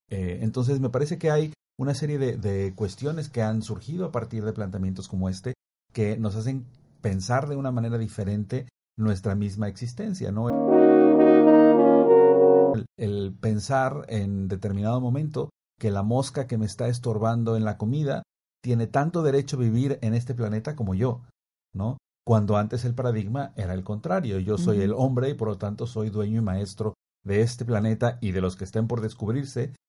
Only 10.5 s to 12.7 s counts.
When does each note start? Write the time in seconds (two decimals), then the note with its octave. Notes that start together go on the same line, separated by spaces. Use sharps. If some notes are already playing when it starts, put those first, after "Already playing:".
Already playing: D#3 A#3 C#4
10.68 D#4 F#4
11.13 D#4 F#4
11.43 D#4
11.74 C#4 F4
12.04 C#3 F#3 C4 F#4 A#4
12.36 F#4 A#4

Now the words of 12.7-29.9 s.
El, el pensar en determinado momento que la mosca que me está estorbando en la comida tiene tanto derecho a vivir en este planeta como yo, ¿no? Cuando antes el paradigma era el contrario, yo soy el hombre y por lo tanto soy dueño y maestro de este planeta y de los que estén por descubrirse